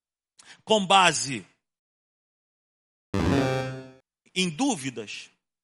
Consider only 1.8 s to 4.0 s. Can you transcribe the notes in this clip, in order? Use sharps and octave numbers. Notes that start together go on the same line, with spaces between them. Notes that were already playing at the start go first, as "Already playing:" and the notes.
G2
E2
F#2
C#3
C3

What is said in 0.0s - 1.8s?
com base